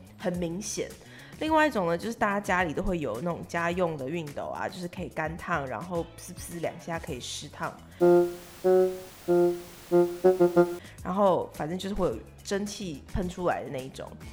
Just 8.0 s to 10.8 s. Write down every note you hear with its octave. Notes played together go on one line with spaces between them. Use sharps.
F3
F#3
F3
F3
F#3
F3
F3